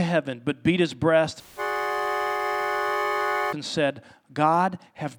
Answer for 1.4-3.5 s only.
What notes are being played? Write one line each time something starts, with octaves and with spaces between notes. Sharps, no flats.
F#4 G#4 D5 F#5 C6